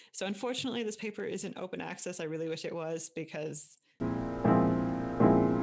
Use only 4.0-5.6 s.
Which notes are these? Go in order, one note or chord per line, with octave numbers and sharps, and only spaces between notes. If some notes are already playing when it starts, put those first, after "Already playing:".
Already playing: A#2 F3 G#3 C4 E4
A#2 F3 G#3 C4 E4
A#2 F3 G#3 C4 E4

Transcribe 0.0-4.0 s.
So unfortunately, this paper isn't open access. I really wish it was because